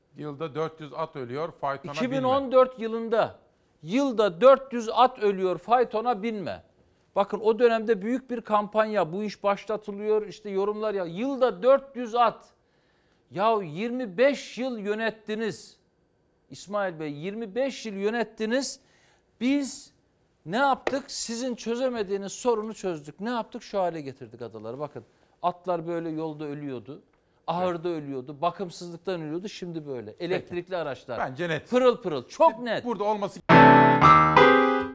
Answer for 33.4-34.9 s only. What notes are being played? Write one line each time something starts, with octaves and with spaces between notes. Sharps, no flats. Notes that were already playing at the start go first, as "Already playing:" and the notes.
C3 E3 A3 C#4 D4
D#2 D6 E6
C4 G4 G#4 B4